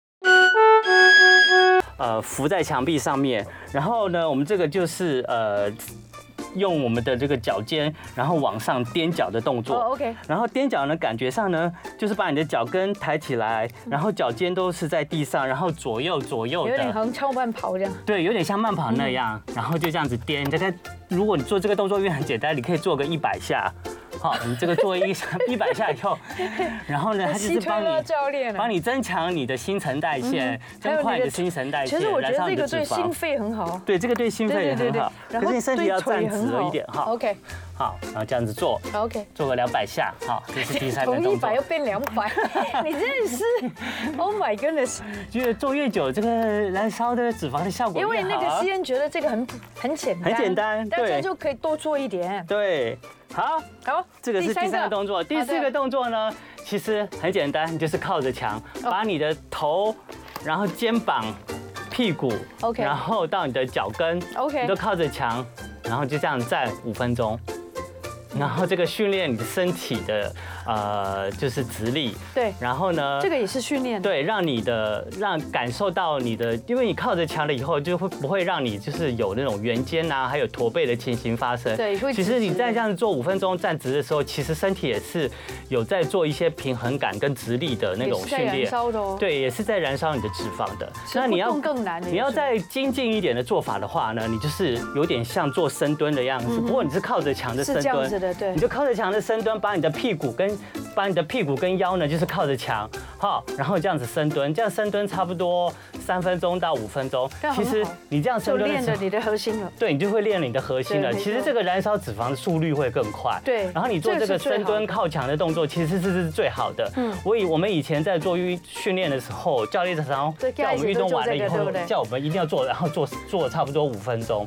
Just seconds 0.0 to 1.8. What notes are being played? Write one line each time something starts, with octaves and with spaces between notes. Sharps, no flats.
F#4 F#6
A4
F#4 G#6
F#4
F#4